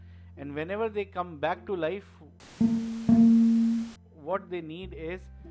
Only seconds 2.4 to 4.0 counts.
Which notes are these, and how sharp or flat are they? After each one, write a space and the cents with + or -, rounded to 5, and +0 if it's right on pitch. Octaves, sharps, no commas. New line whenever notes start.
A#3 -45
A#3 -35